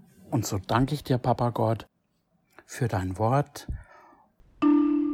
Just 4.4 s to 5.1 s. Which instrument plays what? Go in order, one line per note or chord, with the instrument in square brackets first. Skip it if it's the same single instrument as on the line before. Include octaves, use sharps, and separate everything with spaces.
[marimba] D4 E4